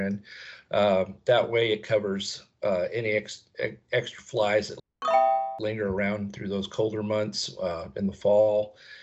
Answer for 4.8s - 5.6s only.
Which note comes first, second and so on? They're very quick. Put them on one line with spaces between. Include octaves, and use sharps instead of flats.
C#6 D#6 E5 B5 G5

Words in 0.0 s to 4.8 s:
in. Uh, that way, it covers uh, any ex, extra flies that